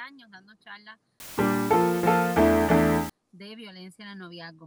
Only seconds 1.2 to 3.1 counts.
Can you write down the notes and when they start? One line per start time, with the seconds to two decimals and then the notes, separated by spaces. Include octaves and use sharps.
1.38 A#2 G3 D4
1.71 F3 A#3 F4 A4
2.03 F3 A#3 F4 A4
2.36 E2 E3 A3 D4
2.69 E2 E3 A3 D4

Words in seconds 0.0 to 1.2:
años dando charlas